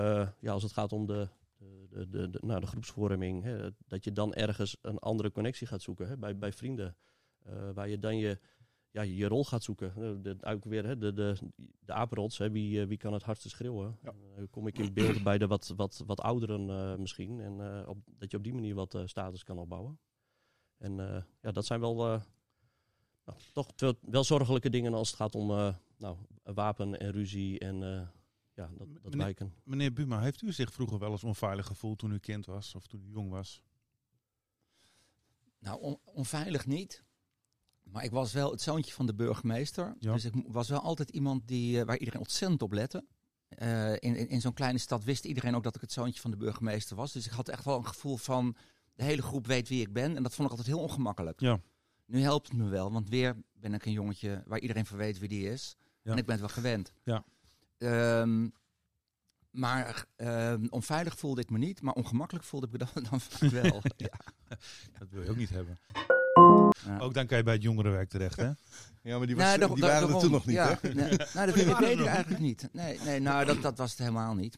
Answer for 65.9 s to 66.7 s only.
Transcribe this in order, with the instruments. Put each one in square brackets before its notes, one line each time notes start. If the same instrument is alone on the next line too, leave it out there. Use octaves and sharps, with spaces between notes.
[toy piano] C5
[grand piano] F3 [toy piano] C6
[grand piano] G#3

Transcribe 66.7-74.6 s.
Ja. Ook dan kan je bij het jongerenwerk terecht, hè? Ja, maar die, was, die waren er toen nog niet, ja, hè? Nee, nou, dat weet, ik eigenlijk niet. Nee, nee nou, dat, dat was het helemaal niet.